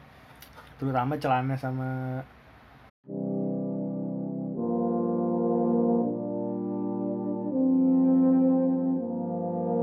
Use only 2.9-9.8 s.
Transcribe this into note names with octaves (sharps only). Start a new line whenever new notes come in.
C3 E3 G3 D4
G2 F3 A#3 F4
A#2 G3 D4
G2 F3 C4
G2 F3 A#3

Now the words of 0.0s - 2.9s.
terutama celana sama